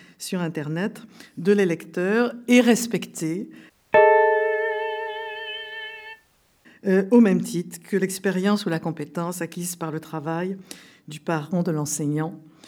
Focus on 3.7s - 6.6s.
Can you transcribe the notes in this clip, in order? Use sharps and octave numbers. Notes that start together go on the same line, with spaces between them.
G#4 A4 D#5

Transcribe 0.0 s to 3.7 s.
sur Internet, de l'électeur, est respectée